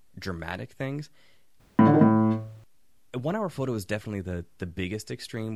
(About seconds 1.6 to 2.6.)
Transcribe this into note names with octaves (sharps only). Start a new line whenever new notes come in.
A2
D3
D#3
A2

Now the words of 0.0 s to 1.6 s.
dramatic things,